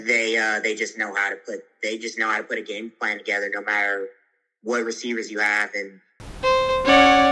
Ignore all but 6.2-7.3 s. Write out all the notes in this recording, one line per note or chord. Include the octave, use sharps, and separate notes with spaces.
C5
C#4 C#5 D5 F#5